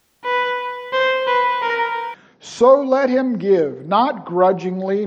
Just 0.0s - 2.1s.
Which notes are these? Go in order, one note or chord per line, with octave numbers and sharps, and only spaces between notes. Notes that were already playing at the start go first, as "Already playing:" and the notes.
B4
C5
B4
A#4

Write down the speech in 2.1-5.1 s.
so let him give, not grudgingly,